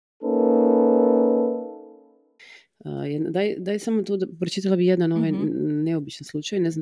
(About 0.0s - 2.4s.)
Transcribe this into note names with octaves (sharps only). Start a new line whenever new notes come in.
A#3 C#4 D#4 A4 B4